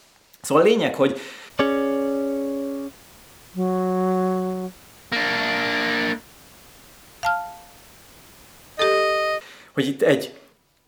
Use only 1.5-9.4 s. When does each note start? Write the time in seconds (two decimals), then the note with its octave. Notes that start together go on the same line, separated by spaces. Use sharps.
1.59 C#4 G#4 C#5 D5
3.55 F#3
5.12 A#3 D4
7.23 F5 A5 F6
8.79 G4 A4 D#5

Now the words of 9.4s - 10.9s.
hogy itt egy